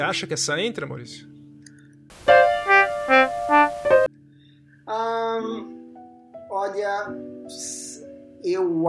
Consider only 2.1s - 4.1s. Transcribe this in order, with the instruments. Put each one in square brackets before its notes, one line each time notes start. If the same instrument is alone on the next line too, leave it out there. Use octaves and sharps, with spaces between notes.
[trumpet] C5 [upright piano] D5 F5
[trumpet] G4
C4
D4
[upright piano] D5
C5 D#5